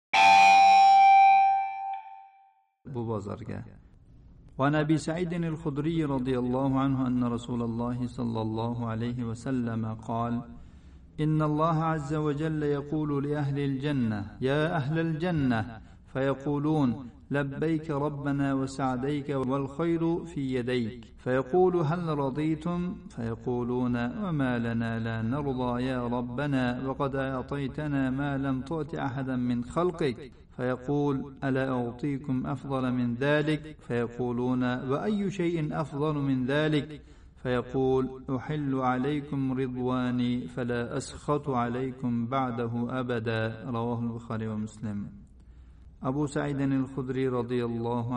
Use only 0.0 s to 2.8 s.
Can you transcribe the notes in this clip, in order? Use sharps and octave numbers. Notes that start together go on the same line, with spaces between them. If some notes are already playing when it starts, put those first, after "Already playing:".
G5 A5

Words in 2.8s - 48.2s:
bu bozorga وعن ابي سعيد الخدري رضي الله عنه ان رسول الله صلى الله عليه وسلم قال إن الله عز وجل يقول لأهل الجنة يا أهل الجنة فيقولون لبيك ربنا وسعديك والخير في يديك. فيقول هل رضيتم؟ فيقولون وما لنا لا نرضى يا ربنا وقد أعطيتنا ما لم تعط أحدا من خلقك. فيقول ألا أعطيكم أفضل من ذلك؟ فيقولون وأي شيء أفضل من ذلك؟ فيقول أحل عليكم رضواني فلا أسخط عليكم بعده أبدا. رواه البخاري ومسلم. Abu saidin al hudriy roziyallohu